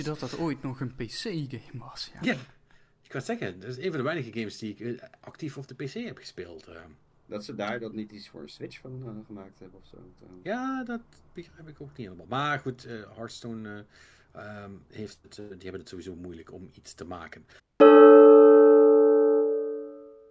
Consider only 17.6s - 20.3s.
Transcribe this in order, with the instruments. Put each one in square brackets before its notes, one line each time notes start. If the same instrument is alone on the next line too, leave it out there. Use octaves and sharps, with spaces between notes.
[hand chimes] D4 A4 C#5 E6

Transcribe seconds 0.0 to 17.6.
je dat dat ooit nog een PC-game was? Ja. Ja. Ik kan zeggen, dat is een van de weinige games die ik eh, actief op de PC heb gespeeld. eh. Dat ze daar dat niet iets voor een Switch van eh, gemaakt hebben of zo. Ja, dat begrijp ik ook niet helemaal. Maar goed, eh, Hearthstone eh, ehm, heeft het, eh, die hebben het sowieso moeilijk om iets te maken.